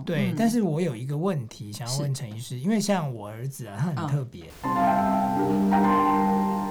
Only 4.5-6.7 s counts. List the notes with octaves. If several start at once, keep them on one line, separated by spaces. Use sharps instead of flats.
C3 G3 C4 A5 C6
F5 A5
E5 G5
G3 D4 G4 A#4
G5 A#5
A5 C6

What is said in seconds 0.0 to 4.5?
对，嗯、但是我有一个问题想要问陈医师，因为像我儿子啊，他很特别。